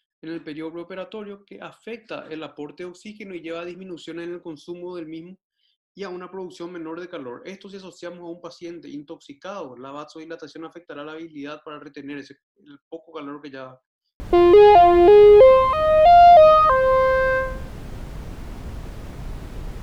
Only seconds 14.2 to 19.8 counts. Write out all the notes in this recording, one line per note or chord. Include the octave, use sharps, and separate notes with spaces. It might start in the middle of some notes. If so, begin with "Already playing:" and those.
F4
G#4
F4
G#4
C5
D#5
F5
D#5
C5